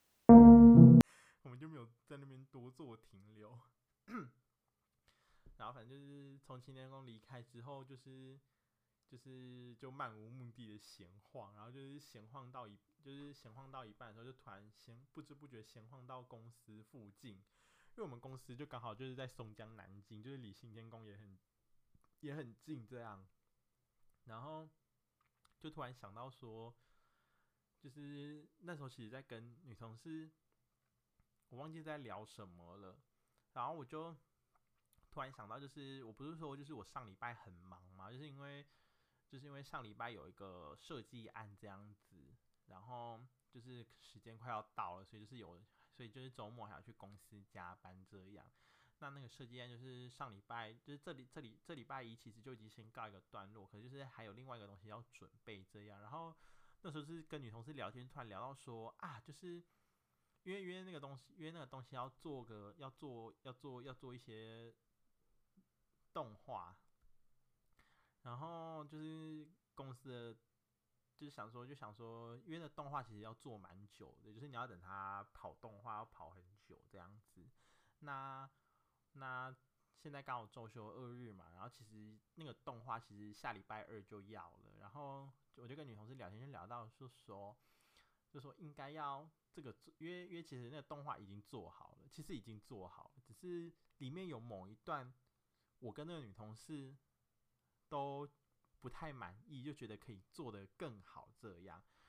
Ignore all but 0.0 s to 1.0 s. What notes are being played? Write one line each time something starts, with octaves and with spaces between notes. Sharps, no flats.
D2 A#3
C3 E3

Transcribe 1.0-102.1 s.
我们就没有在那边多做停留，然后反正就是从行天宫离开之后，就是就是就漫无目的的闲晃，然后就是闲晃到一就是闲晃到一半的时候，就突然闲不知不觉闲晃到公司附近，因为我们公司就刚好就是在松江南京，就是离新天宫也很也很近这样，然后就突然想到说，就是那时候其实在跟女同事。我忘记在聊什么了，然后我就突然想到，就是我不是说，就是我上礼拜很忙嘛，就是因为就是因为上礼拜有一个设计案这样子，然后就是时间快要到了，所以就是有，所以就是周末还要去公司加班这样。那那个设计案就是上礼拜，就是这里这里这礼拜一其实就已经先告一个段落，可是就是还有另外一个东西要准备这样。然后那时候是跟女同事聊天，突然聊到说啊，就是。因为因为那个东西，因为那个东西要做个要做要做要做一些动画，然后就是公司的就是想说就想说，因为那动画其实要做蛮久的，就是你要等它跑动画要跑很久这样子。那那现在刚好周休二日嘛，然后其实那个动画其实下礼拜二就要了，然后我就跟女同事聊天，就聊到说说就说应该要。这个，因为因为其实那个动画已经做好了，其实已经做好了，只是里面有某一段，我跟那个女同事都不太满意，就觉得可以做得更好这样。